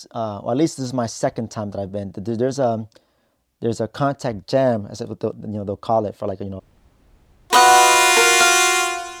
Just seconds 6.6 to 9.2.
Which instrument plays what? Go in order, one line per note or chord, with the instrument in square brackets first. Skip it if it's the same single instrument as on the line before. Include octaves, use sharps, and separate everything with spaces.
[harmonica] F4 F#4 [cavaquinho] B4 D#5 F#5
[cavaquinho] A#4
F5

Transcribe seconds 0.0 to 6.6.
uh, well, at least this is my second time that I've been. There's a there's a contact jam, as it, you know they'll call it for like you know